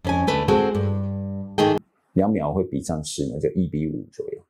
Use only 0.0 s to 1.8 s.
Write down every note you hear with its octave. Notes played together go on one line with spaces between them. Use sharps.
F2 C#4 G#5
D2 A3 B4
G#3 C4 F#4 G#4 A4
G2
G#2 D#3 A3 D#4 G#4 G5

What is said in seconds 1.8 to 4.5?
两秒会比上十秒，就一比五左右。